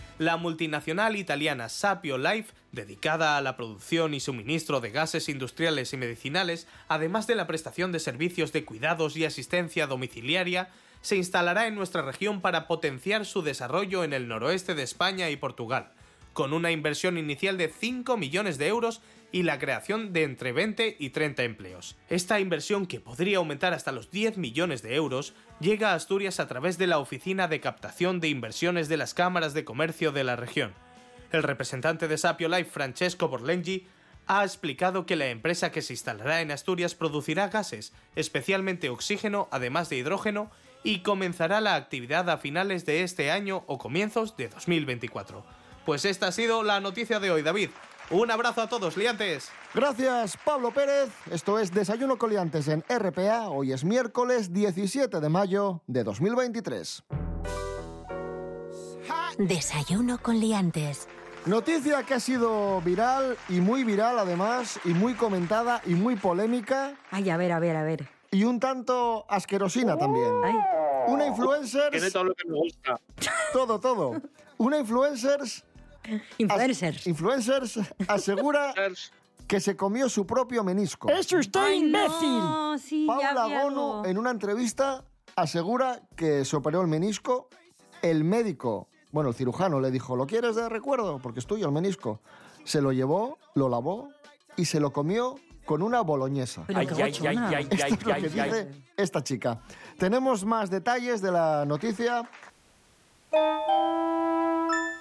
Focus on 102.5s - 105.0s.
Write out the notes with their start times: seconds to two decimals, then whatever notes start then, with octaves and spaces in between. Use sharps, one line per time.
103.33 D#4 D#5 A5
103.68 E4 G5
104.69 E6 A6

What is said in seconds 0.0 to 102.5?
La multinacional italiana Sapio Life, dedicada a la producción y suministro de gases industriales y medicinales, además de la prestación de servicios de cuidados y asistencia domiciliaria, se instalará en nuestra región para potenciar su desarrollo en el noroeste de España y Portugal, con una inversión inicial de 5 millones de euros y la creación de entre 20 y 30 empleos. Esta inversión, que podría aumentar hasta los 10 millones de euros, llega a Asturias a través de la Oficina de Captación de Inversiones de las Cámaras de Comercio de la región. El representante de Sapio Life, Francesco Borlengi, ha explicado que la empresa que se instalará en Asturias producirá gases, especialmente oxígeno, además de hidrógeno, y comenzará la actividad a finales de este año o comienzos de 2024. Pues esta ha sido la noticia de hoy, David. Un abrazo a todos, liantes. Gracias, Pablo Pérez. Esto es Desayuno Coliantes en RPA. Hoy es miércoles 17 de mayo de 2023. Desayuno con liantes. Noticia que ha sido viral y muy viral además, y muy comentada y muy polémica. Ay, a ver, a ver, a ver. Y un tanto asquerosina también. Ay. Una influencer. Tiene todo lo que me gusta. Todo, todo. Una influencer. Influencers. Influencers asegura que se comió su propio menisco. ¡Es usted Ay, imbécil! no, sí, ya Paula algo. Gonu, en una entrevista, asegura que se operó el menisco. El médico, bueno, el cirujano le dijo, ¿lo quieres de recuerdo? Porque es tuyo el menisco. Se lo llevó, lo lavó y se lo comió con una boloñesa. Ay, ay, ay, Esto es lo que dice esta chica. Tenemos más detalles de la noticia.